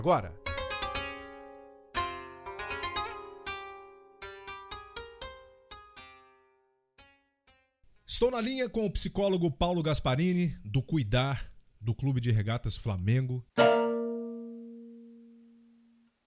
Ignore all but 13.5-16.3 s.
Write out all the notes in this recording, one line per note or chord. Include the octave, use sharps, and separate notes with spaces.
A#3 A#4 D5 E5 G#5 A#5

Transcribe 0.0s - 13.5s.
agora. Estou na linha com o psicólogo Paulo Gasparini, do Cuidar, do Clube de Regatas Flamengo,